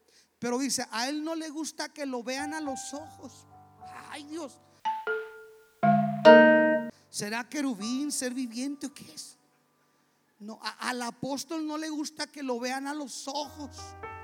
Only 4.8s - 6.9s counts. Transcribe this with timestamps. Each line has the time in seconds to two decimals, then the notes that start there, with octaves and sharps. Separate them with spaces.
4.85 A5
5.07 A4
5.83 D3 G#3 F5
6.25 A#3 D#4 A4 A#4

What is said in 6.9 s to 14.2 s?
¿será querubín, ser viviente o qué es? No, al apóstol no le gusta que lo vean a los ojos.